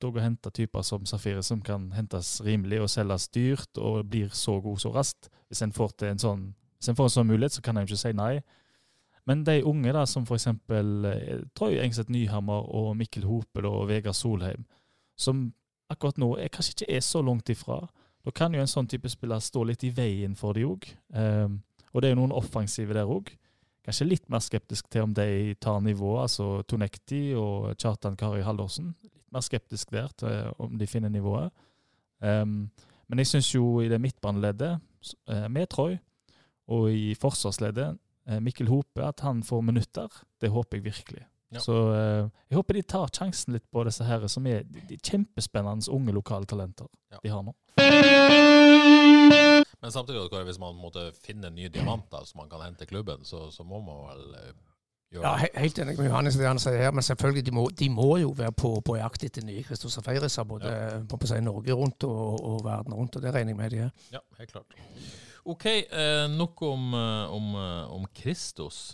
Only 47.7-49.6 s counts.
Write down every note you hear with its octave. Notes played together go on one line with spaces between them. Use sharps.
C#4
D4
C#4
D4
D4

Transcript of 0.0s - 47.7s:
å hente typer som Safire, som kan hentes rimelig og selges dyrt, og blir så god så raskt. Hvis en får, til en sånn, hvis en får en sånn mulighet, så kan en ikke si nei. Men de unge, da, som eksempel eh, Troy Engseth Nyhammer og Mikkel Hopel og Vegard Solheim, som akkurat nå er, kanskje ikke er så langt ifra. Da kan jo en sånn type spiller stå litt i veien for de òg. Um, og det er jo noen offensive der òg. Kanskje litt mer skeptisk til om de tar nivået, altså Tonekti og Kjartan Kari Haldorsen. Litt mer skeptisk der til om de finner nivået. Um, men jeg syns jo i det midtbaneleddet, eh, med Troy, og i forsvarsleddet, eh, Mikkel Hope, at han får minutter. Det håper jeg virkelig. Ja. Så eh, jeg håper de tar sjansen litt på disse her som er de, de kjempespennende unge lokale talenter Ja. de har nå.